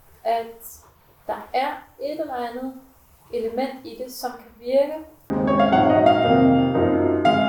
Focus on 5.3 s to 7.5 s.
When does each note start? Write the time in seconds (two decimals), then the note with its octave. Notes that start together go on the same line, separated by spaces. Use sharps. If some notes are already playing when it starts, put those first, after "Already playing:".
Already playing: D#2 C#3 G#3 C4 D#4
5.47 C#5
5.59 F5
5.72 A#1 G#2 F#3 F#5
5.89 D#5
6.06 F5
6.23 F2 C3 D#3 A#3 D#4
6.74 F#2 F3 A#3 D#4
7.25 C#3 G#3 C#4 F5